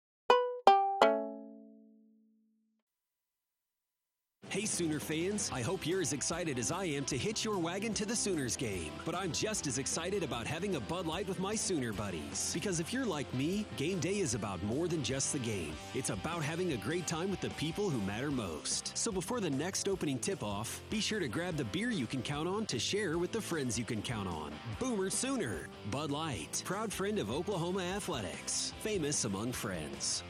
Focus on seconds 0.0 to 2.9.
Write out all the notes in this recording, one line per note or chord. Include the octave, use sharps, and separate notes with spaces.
B4
G4
A3 C#4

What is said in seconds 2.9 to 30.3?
Hey, Sooner fans, I hope you're as excited as I am to hitch your wagon to the Sooners game. But I'm just as excited about having a Bud Light with my Sooner buddies. Because if you're like me, game day is about more than just the game. It's about having a great time with the people who matter most. So before the next opening tip off, be sure to grab the beer you can count on to share with the friends you can count on. Boomer Sooner, Bud Light, proud friend of Oklahoma Athletics, famous among friends.